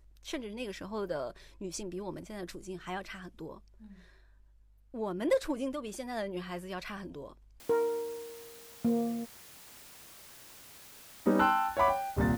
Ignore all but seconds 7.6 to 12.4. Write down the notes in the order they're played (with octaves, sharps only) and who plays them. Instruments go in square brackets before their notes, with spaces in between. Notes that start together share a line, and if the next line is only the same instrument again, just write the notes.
[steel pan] A#4
A#3
[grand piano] G3 B3 C#4 D#4
G5 A5 C6 E6 F#6
C#5 E5 F#5 B5 D6
G5
D#1 C2 A#2 A6